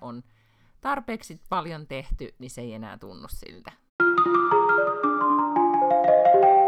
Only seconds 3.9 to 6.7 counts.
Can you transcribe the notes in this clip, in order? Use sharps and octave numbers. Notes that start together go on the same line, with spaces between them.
F4 F6
D#6
F4
D6
G#4 A#5
F6
D5
D#6
D4 D6
C6
D4
A#5
F4 G#5
G#5
C5
F5
F5
C5 D#5
F5
G4
G5